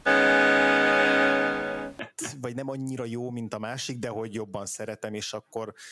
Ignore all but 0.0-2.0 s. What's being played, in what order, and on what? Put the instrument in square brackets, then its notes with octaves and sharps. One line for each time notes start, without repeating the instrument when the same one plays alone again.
[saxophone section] D#3 G#3 B3 C#4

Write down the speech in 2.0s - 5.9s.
vagy nem annyira jó, mint a másik, de hogy jobban szeretem, és akkor